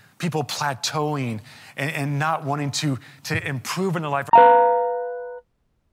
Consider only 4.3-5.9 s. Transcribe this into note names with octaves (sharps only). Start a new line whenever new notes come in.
B4 F5 A#5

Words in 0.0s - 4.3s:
People plateauing and, and not wanting to, to improve in their life.